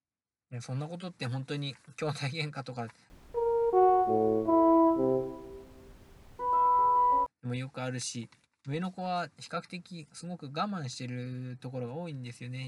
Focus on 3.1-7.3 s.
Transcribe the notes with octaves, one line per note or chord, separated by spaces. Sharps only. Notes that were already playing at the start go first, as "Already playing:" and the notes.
A#4
F#4
A2
E4
C3
B4
E5
C#6
G#4
B5
C#4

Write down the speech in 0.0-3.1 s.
そんなことって本当に兄弟喧嘩とかで